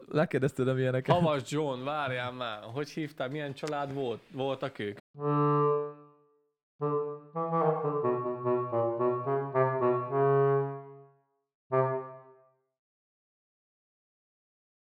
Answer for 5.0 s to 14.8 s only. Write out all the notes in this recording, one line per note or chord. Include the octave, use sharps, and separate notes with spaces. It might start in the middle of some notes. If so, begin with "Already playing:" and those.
D3
D3
E3
E3
D#3
D3
B2
B2
B2
A#2
B2
C#3
C3
B2
C#3
C3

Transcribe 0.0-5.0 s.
Lekérdezted nem ilyeneket. Havas John, várjál már, hogy hívták, milyen család volt, voltak ők?